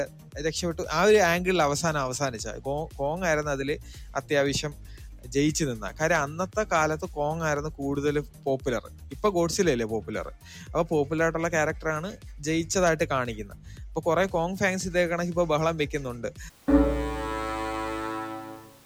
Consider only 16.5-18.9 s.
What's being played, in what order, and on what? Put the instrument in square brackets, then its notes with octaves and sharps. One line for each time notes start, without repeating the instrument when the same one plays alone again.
[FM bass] A#1 [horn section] A2 [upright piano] C#3 [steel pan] C#4 D4 A4